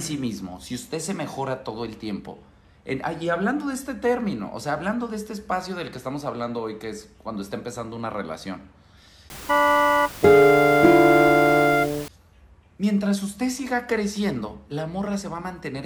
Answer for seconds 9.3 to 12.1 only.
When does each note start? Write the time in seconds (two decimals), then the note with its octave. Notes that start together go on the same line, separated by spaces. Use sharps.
9.49 D4 B5
10.24 D3 G#4 F5
10.83 E4 F4